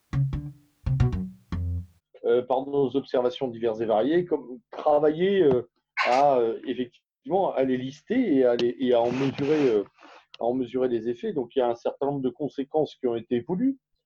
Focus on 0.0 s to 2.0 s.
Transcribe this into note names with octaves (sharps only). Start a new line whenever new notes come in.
C#3
D3
C3
B2
F#2
F2